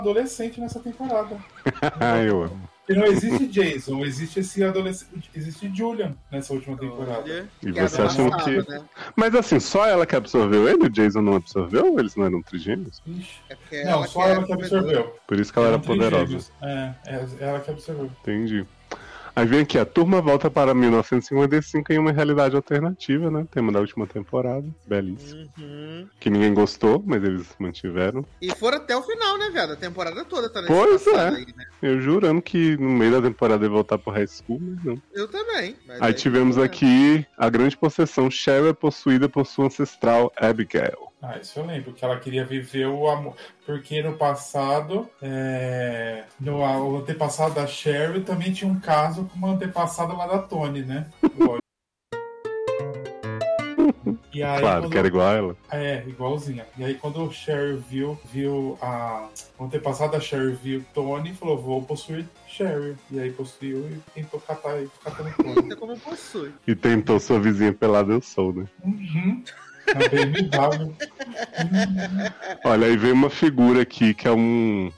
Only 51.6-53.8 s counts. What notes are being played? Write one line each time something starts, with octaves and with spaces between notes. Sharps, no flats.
A#4
A4
C5
C#3
C3
G4
A2
E5
D4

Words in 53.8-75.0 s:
E aí, claro, quando- que era igual a ela. É, igualzinha. E aí quando o Sherry viu, viu a. O antepassado da Sherry viu Tony, falou, vou possuir Sherry. E aí possuiu e tentou catar e catando Tony. Como possui. E tentou sua vizinha pelada, eu sou, né? uhum. Olha, aí vem uma figura aqui que é um.